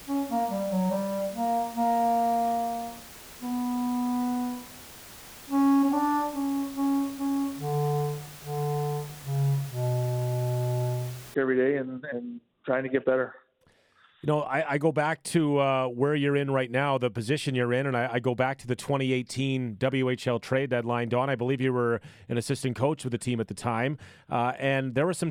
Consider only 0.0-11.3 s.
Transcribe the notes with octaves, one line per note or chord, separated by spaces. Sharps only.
C#4
A#3
G3
F#3
G3
A#3
A#3
B3
C#4
C#4
D4
C#4
C#4
C#4
D3
D3
C#3
B2